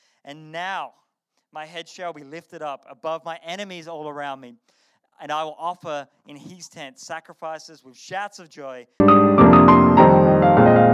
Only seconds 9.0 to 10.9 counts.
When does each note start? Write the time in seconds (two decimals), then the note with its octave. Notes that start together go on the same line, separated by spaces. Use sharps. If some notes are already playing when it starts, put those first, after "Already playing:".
Already playing: G#2 G3 D4
9.08 D#6
9.38 F2 C3 F3 A#3 D4 D6
9.53 D#6
9.68 C6
9.97 F2 D#3 G3 C4 D#4 A#5
10.27 D#5
10.42 F5
10.57 A#2 G#3 C4 F5
10.66 D#5
10.76 F5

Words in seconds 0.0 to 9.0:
And now my head shall be lifted up above my enemies all around me. And I will offer in his tent sacrifices with shouts of joy.